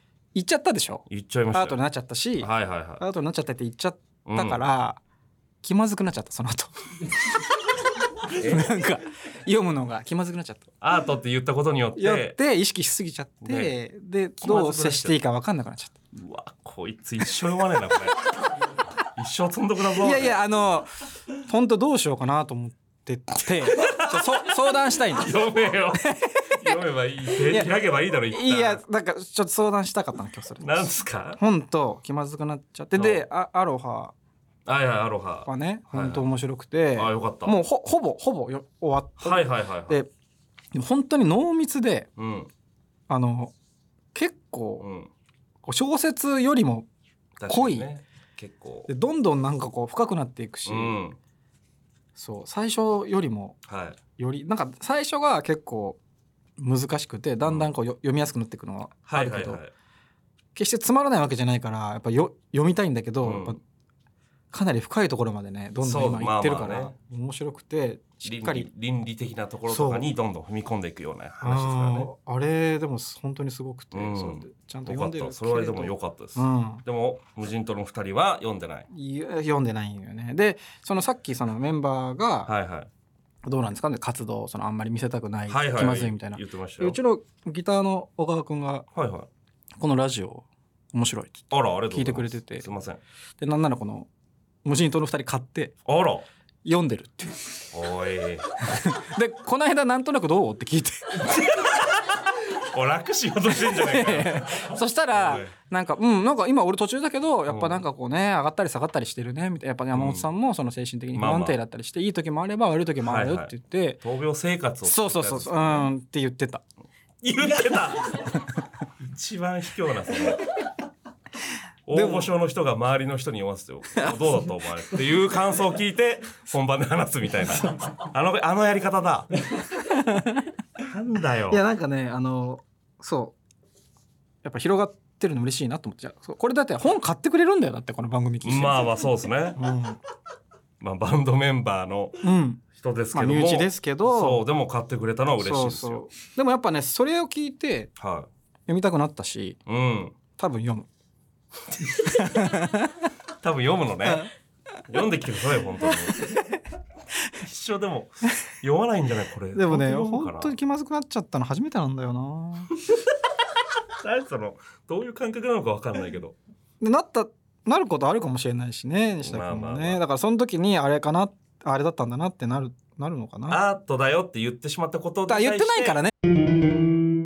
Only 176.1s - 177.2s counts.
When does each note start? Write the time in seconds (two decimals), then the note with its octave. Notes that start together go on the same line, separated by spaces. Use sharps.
176.24 F3
176.36 D#3
176.47 E3
176.62 D#3
176.71 E3